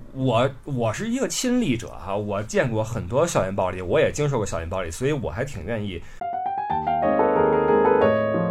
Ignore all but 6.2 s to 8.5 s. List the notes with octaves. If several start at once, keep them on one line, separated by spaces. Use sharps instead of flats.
F5
F#5
G5
G#5
D#2 G5 A5
F5 G5
D#3 G#3 C4 C#5 D#5
A4 B4
D#2 G#4 A#4
G#4 A#4
D#3 G#3 C4 G#4 A#4
A4 B4
A2 C#5 D#5
F3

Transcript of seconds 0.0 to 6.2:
我我是一个亲历者哈，我见过很多校园暴力，我也经受过校园暴力，所以我还挺愿意。